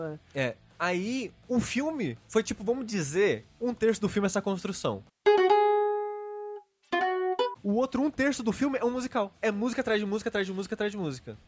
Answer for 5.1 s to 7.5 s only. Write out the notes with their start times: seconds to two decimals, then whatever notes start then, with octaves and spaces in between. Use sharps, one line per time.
5.26 G#4
5.38 F#4
5.50 G#4
6.92 F4
7.01 F#4
7.39 B4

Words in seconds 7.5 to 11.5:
O outro um terço do filme é um musical. É música atrás de música, atrás de música, atrás de música.